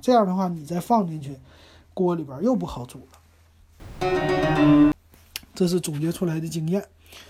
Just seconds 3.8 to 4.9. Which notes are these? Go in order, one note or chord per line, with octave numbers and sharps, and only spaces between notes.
F#3 F#4
D#3 D#4
F#3 F#4
D#3 D#4
D3 D4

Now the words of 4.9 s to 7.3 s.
这是总结出来的经验。